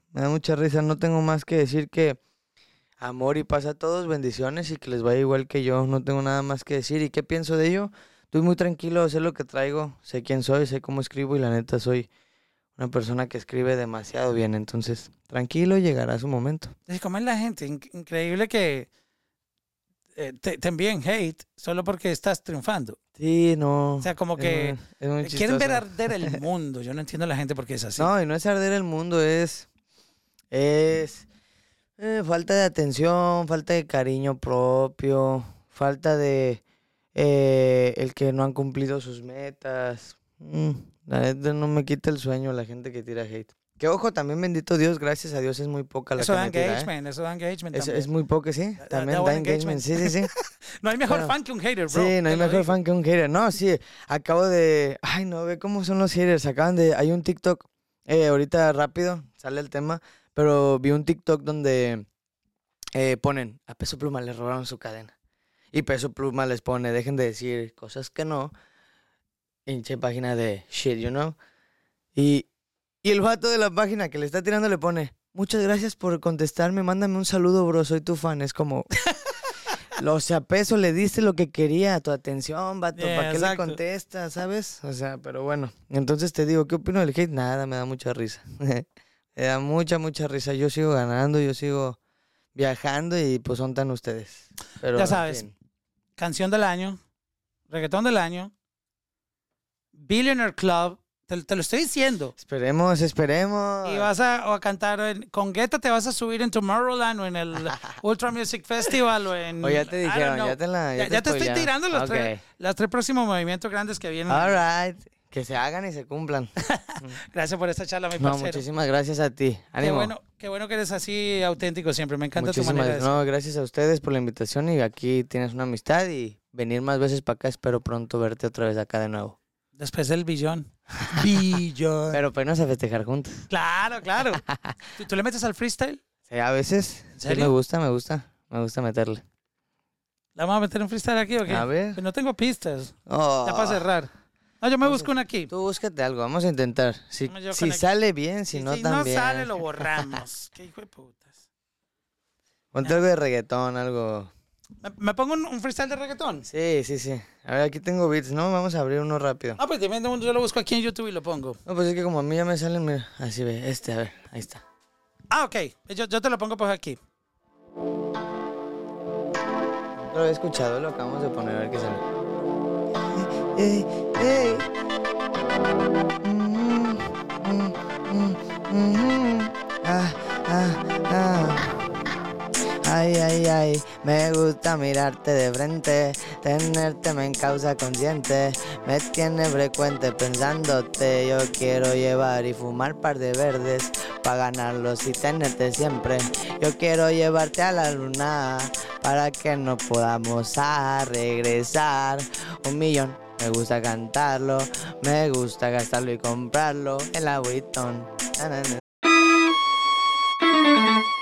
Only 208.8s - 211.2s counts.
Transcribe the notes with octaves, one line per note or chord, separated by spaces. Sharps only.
E4 D#6
C#6
E4 C#6
D#4
D4
A3
A3